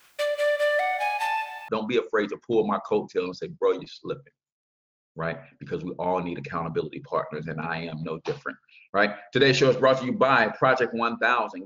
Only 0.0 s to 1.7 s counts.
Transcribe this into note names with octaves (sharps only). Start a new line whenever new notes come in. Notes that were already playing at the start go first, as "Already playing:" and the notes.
D5
D5
D5
F#5
G#5
A5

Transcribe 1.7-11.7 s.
Don't be afraid to pull my coattail and say, bro, you're slipping right? Because we all need accountability partners, and I am no different, right? Today's show is brought to you by Project 1000.